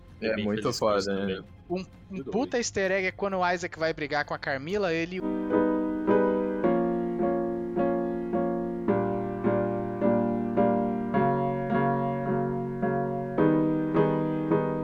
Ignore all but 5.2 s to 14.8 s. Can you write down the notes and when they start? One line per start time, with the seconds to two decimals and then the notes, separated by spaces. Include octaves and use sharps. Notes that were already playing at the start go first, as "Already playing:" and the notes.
Already playing: G3 B3 D#4 B4
5.50 G3 B3 D#4 G#4 B4
6.07 G3 B3 D#4 G#4 B4
6.64 F3 A#3 C#4
7.19 F3 A#3 C#4
7.76 F3 A#3 C#4
8.33 F3 A#3 C#4
8.88 A#2 G3 A#3 D4
9.44 A#2 G3 A#3 D4
10.01 A#2 G3 A#3 D4
10.57 A#2 G3 A#3 D4
11.14 C#3 F#3 A#3
11.70 C#3 F#3 A#3
12.26 C#3 F#3 A#3
12.82 C#3 F#3 A#3
13.38 D#3 G3 B3 D#4 G#4
13.94 D#3 G3 B3 D#4 G#4
14.51 D#3 G3 B3 D#4 G#4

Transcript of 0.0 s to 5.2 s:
É Bem muito foda, né? Um, um puta easter egg é quando o Isaac vai brigar com a Carmila, ele